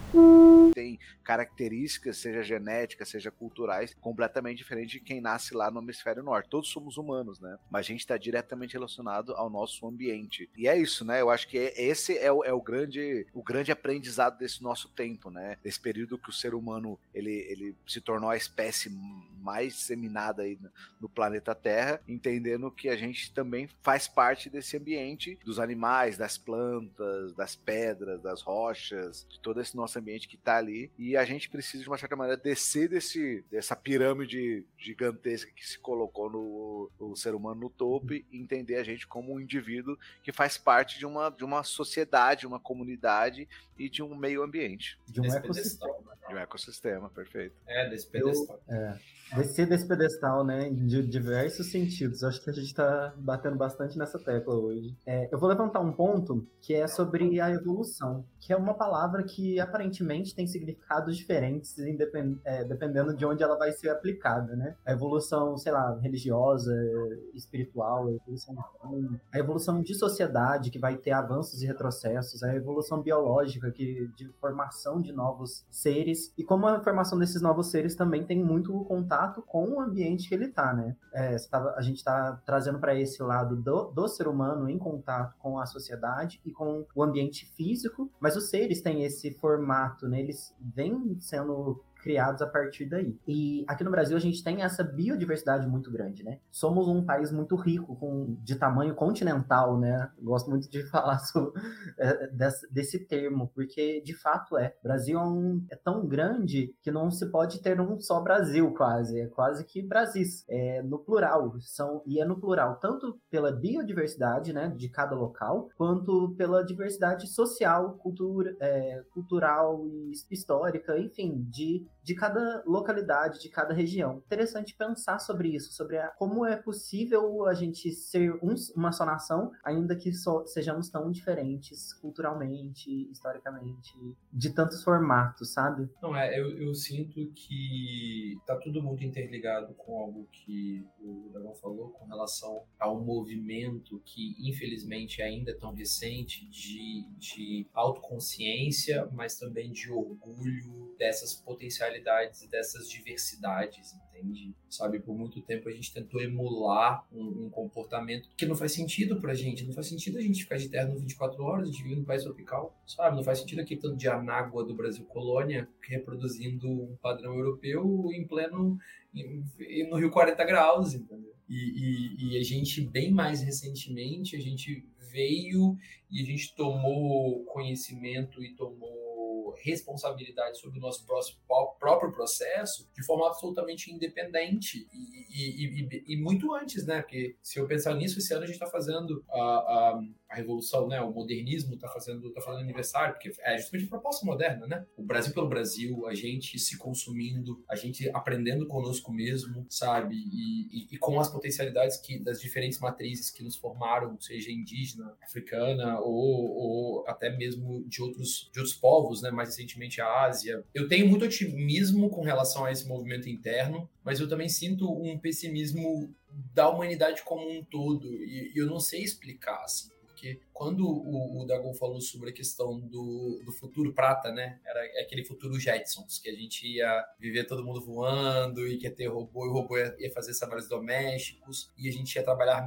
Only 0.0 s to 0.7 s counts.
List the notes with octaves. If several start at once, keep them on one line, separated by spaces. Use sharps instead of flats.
E4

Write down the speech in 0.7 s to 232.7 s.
tem características, seja genética seja culturais, completamente diferente de quem nasce lá no hemisfério norte. Todos somos humanos, né? Mas a gente está diretamente relacionado ao nosso ambiente. E é isso, né? Eu acho que esse é o, é o grande o grande aprendizado desse nosso tempo, né? Desse período que o ser humano ele, ele se tornou a espécie mais disseminada aí no planeta Terra, entendendo que a gente também faz parte desse ambiente dos animais, das plantas, das pedras, das rochas, de todo esse nosso ambiente que está ali. E a gente precisa, de uma certa maneira, descer descer desse, dessa pirâmide gigantesca que se colocou no, o ser humano no topo e entender a gente como um indivíduo que faz parte de uma, de uma sociedade, uma comunidade e de um meio ambiente. De um desse ecossistema. Pedestal, né? De um ecossistema, perfeito. É, desse pedestal. Eu, é, descer desse pedestal, né, de diversos sentidos. Acho que a gente está batendo bastante nessa tecla hoje. É, eu vou levantar um ponto que é sobre a evolução, que é uma palavra que aparentemente tem significados diferentes, independ, é, dependendo de onde ela vai ser aplicada, né? A evolução, sei lá, religiosa, espiritual, a evolução, a evolução de sociedade, que vai ter avanços e retrocessos, a evolução biológica, que de formação de novos seres, e como a formação desses novos seres também tem muito contato com o ambiente que ele está, né? É, tá, a gente está trazendo para esse lado do, do ser humano em contato com a sociedade e com o ambiente físico, mas os seres têm esse formato, né? Eles vêm sendo criados a partir daí. E aqui no Brasil a gente tem essa biodiversidade muito grande, né? Somos um país muito rico, com, de tamanho continental, né? Gosto muito de falar sobre, é, desse, desse, termo, porque de fato é. O Brasil é, um, é, tão grande que não se pode ter um só Brasil, quase. É quase que Brasis. É no plural. São, e é no plural, tanto pela biodiversidade, né, de cada local, quanto pela diversidade social, cultura, é, cultural e histórica, enfim, de de cada localidade, de cada região. Interessante pensar sobre isso, sobre a, como é possível a gente ser um, uma só nação, ainda que sejamos tão diferentes culturalmente, historicamente, de tantos formatos, sabe? Não, é, eu, eu sinto que tá tudo muito interligado com algo que o Dragão falou com relação ao movimento que, infelizmente, ainda é tão recente de, de autoconsciência, mas também de orgulho dessas potencialidades potencialidades dessas diversidades, entende? Sabe, por muito tempo a gente tentou emular um, um, comportamento que não faz sentido pra gente. Não faz sentido a gente ficar de terno 24 horas, a gente vive no país tropical, sabe? Não faz sentido aquele tanto de anágua do Brasil colônia reproduzindo um padrão europeu em pleno no Rio 40 graus, entendeu? E, e, e, a gente, bem mais recentemente, a gente veio e a gente tomou conhecimento e tomou responsabilidade sobre o nosso próprio processo de forma absolutamente independente e, e, e, e, muito antes, né? Porque se eu pensar nisso, esse ano a gente está fazendo a, a, a revolução, né, o modernismo está fazendo, tá fazendo aniversário, porque é justamente a proposta moderna, né? O Brasil pelo Brasil, a gente se consumindo, a gente aprendendo conosco mesmo, sabe? E, e, e com as potencialidades que das diferentes matrizes que nos formaram, seja indígena, africana ou, ou até mesmo de outros, de outros povos, né? Mais recentemente a Ásia. Eu tenho muito otimismo com relação a esse movimento interno, mas eu também sinto um pessimismo da humanidade como um todo. E, e eu não sei explicar, assim porque quando o, o Dagon falou sobre a questão do, do futuro prata, né? Era aquele futuro Jetsons, que a gente ia viver todo mundo voando e que ia ter robô, e o robô ia, ia fazer trabalhos domésticos, e a gente ia trabalhar